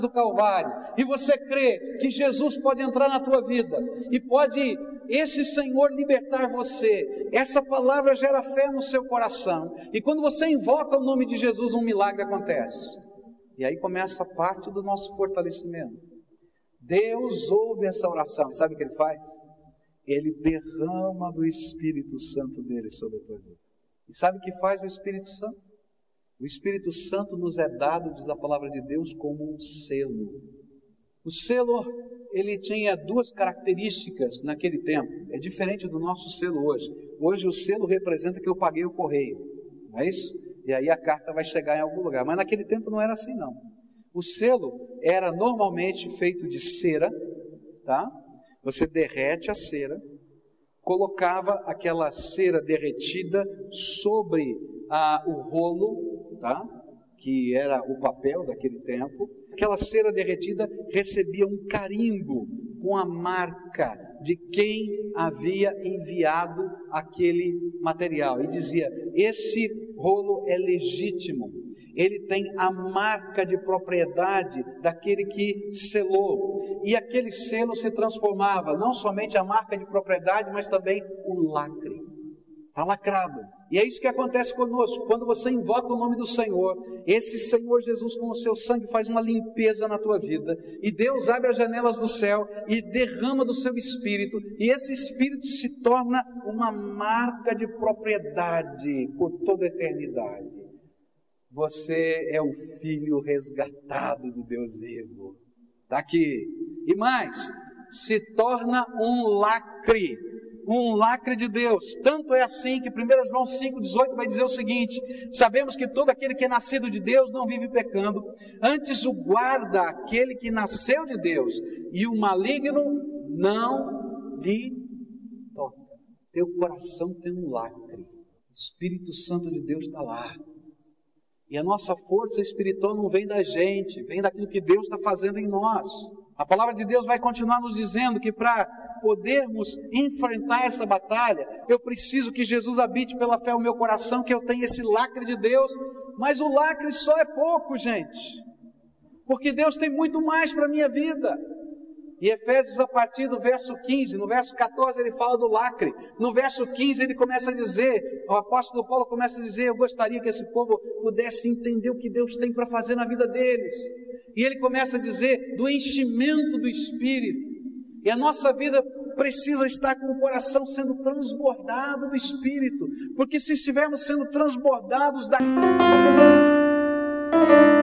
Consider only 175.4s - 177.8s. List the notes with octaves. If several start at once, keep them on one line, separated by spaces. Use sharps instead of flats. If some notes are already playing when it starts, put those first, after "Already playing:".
Already playing: C4
F4
F#4
F4
C4
C#4
D4
E4
D#4
D4
D#4